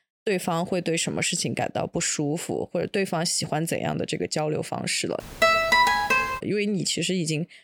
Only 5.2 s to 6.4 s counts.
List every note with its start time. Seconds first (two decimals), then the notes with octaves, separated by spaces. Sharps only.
5.42 E5
5.72 B5
5.87 G#5
6.10 C5